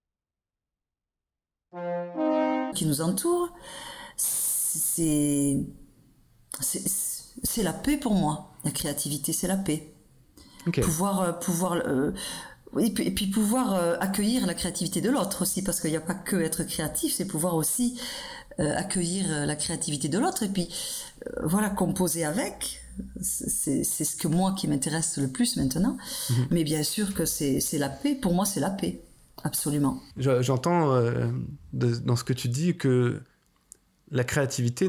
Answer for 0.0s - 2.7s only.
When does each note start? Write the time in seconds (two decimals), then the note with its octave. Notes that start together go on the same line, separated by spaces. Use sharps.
1.74 F3
2.16 C4 D#4